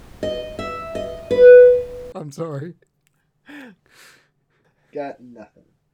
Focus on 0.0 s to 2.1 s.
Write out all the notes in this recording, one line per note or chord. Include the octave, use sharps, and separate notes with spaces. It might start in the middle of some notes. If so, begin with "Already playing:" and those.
D#5
E5
D#5
B4